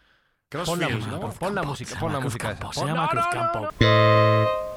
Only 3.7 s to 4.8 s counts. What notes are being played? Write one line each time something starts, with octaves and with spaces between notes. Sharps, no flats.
A2 C5 D#5